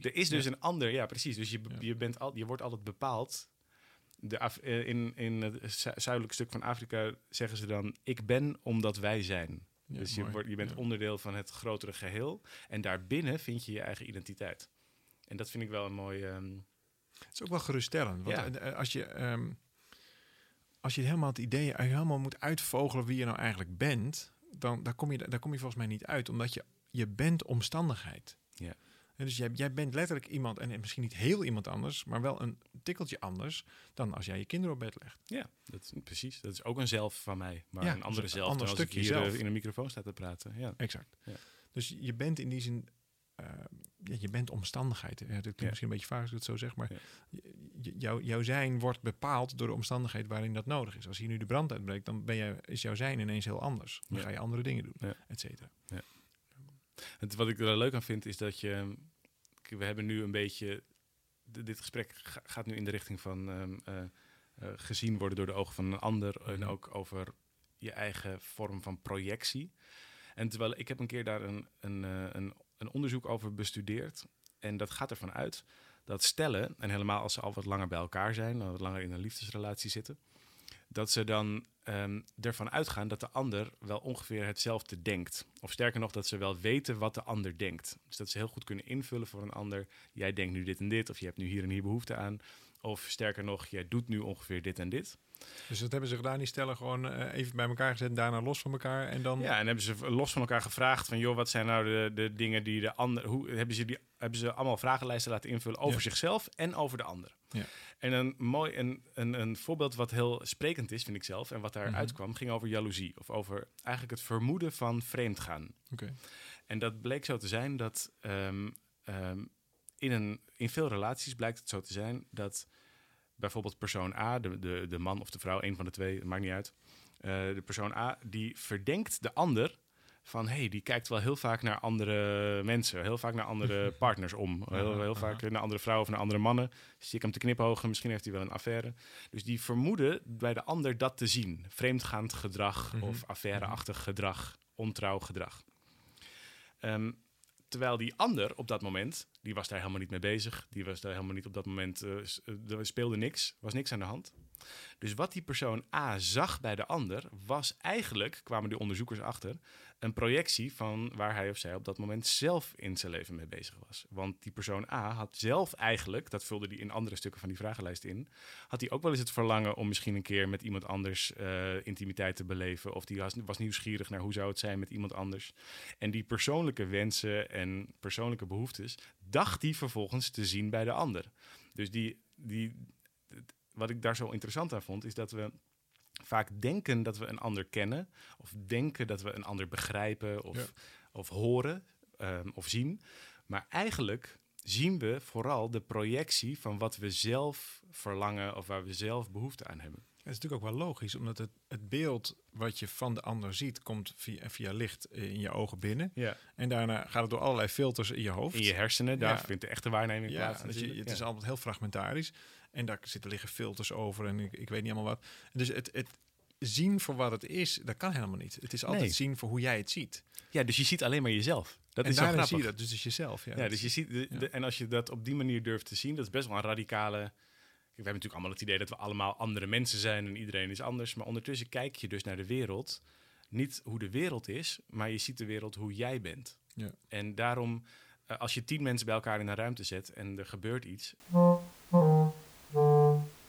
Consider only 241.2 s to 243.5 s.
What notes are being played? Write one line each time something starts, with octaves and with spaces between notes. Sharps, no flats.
F3
F3
D#3
D3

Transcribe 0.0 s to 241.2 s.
er is dus een ander, ja precies. Dus je, je, bent al, je wordt altijd bepaald. De eh, in, in het zuidelijke stuk van Afrika zeggen ze dan... ik ben omdat wij zijn. dus je, wordt, je bent onderdeel van het grotere geheel. En daarbinnen vind je je eigen identiteit. En dat vind ik wel een mooi. Ehm, het is ook wel geruststellend. Want eh, als je. Um, als je helemaal het idee helemaal moet uitvogelen wie je nou eigenlijk bent, dan daar kom je, daar kom je volgens mij niet uit, omdat je, je bent omstandigheid. Ja. En dus jij, jij bent letterlijk iemand, en misschien niet heel iemand anders, maar wel een tikkeltje anders dan als jij je kinderen op bed legt. Ja, dat, precies. Dat is ook een zelf van mij, maar een andere zelf. Een ander stukje hier zelf. in een microfoon staat te praten. Ja. Exact. Ja. Dus je bent in die zin uh, je bent omstandigheid. Ja, dat klinkt misschien een beetje vaag als ik het zo zeg, maar jou, jouw zijn wordt bepaald door de omstandigheid waarin dat nodig is. Als hier nu de brand uitbreekt, dan ben je, is jouw zijn ineens heel anders. Dan ga je andere dingen doen, et cetera. Het, wat ik er leuk aan vind, is dat je... We hebben nu een beetje... Dit gesprek gaat nu in de richting van ehm, eh, eh, gezien worden door de ogen van een ander. En ook over je eigen vorm van projectie. En terwijl ik heb een keer daar een, een, een een onderzoek over bestudeerd. En dat gaat ervan uit dat stellen, en helemaal als ze al wat langer bij elkaar zijn, wat langer in een liefdesrelatie zitten, dat ze dan um, ervan uitgaan dat de ander wel ongeveer hetzelfde denkt. Of sterker nog, dat ze wel weten wat de ander denkt. Dus dat ze heel goed kunnen invullen voor een ander. Jij denkt nu dit en dit, of je hebt nu hier en hier behoefte aan. Of sterker nog, jij doet nu ongeveer dit en dit. Dus dat hebben ze gedaan, die stellen gewoon uh, even bij elkaar gezet en daarna los van elkaar. En dan... Ja, en hebben ze los van elkaar gevraagd van, joh, wat zijn nou de, de dingen die de ander... Hoe hebben ze, die, hebben ze allemaal vragenlijsten laten invullen over zichzelf en over de ander. Ja. En een mooi een, een, een voorbeeld wat heel sprekend is, vind ik zelf, en wat daaruit mhm. mm kwam, ging over jaloezie. Of over eigenlijk het vermoeden van vreemdgaan. Okay. En dat bleek zo te zijn dat um, um, in, een, in veel relaties blijkt het zo te zijn dat bijvoorbeeld persoon A, de, de, de man of de vrouw, een van de twee, maakt niet uit. Uh, de persoon A die verdenkt de ander van hey, die kijkt wel heel vaak naar andere mensen, heel vaak naar andere partners om. Heel, heel vaak naar andere vrouwen of naar andere mannen. Ik hem te knipogen, misschien heeft hij wel een affaire. Dus die vermoeden bij de ander dat te zien. Vreemdgaand gedrag mhm. of affaireachtig gedrag, ontrouw gedrag. Um, terwijl die ander op dat moment, die was daar helemaal niet mee bezig. Die was daar helemaal niet op dat moment, uh, er speelde niks, was niks aan de hand. Dus wat die persoon A zag bij de ander, was eigenlijk, kwamen die onderzoekers achter, een projectie van waar hij of zij op dat moment zelf in zijn leven mee bezig was. Want die persoon A had zelf eigenlijk, dat vulde hij in andere stukken van die vragenlijst in, had hij ook wel eens het verlangen om misschien een keer met iemand anders uh, intimiteit te beleven. Of die was, was nieuwsgierig naar hoe zou het zijn met iemand anders. En die persoonlijke wensen en persoonlijke behoeftes dacht hij vervolgens te zien bij de ander. Dus die, die, wat ik daar zo interessant aan vond, is dat we vaak denken dat we een ander kennen, of denken dat we een ander begrijpen of, of horen ehm, of zien. Maar eigenlijk zien we vooral de projectie van wat we zelf verlangen of waar we zelf behoefte aan hebben. Het is natuurlijk ook wel logisch, omdat het, het beeld wat je van de ander ziet, komt via, via licht in je ogen binnen. Ja. En daarna gaat het door allerlei filters in je hoofd. In je hersenen, daar vindt de echte waarneming ja, plaats. Je, het is allemaal heel fragmentarisch. En daar zitten liggen filters over en ik, ik weet niet allemaal wat. Dus het, het zien voor wat het is, dat kan helemaal niet. Het is altijd zien voor hoe jij het ziet. Ja, dus je ziet alleen maar jezelf. Dat en is daarin zie je dat, dus, jezelf. Ja, ja dus je ziet, de, en als je dat op die manier durft te zien, dat is best wel een radicale we hebben natuurlijk allemaal het idee dat we allemaal andere mensen zijn en iedereen is anders. Maar ondertussen kijk je dus naar de wereld. Niet hoe de wereld is, maar je ziet de wereld hoe jij bent. Ja. En daarom, eh, als je tien mensen bij elkaar in een ruimte zet en er gebeurt iets.